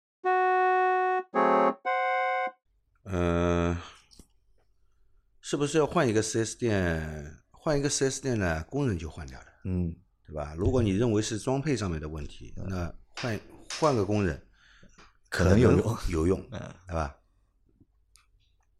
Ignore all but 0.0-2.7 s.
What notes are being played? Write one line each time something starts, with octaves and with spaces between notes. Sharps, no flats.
F#4
F#3 A3 C4 G#4 C#5
C5 F#5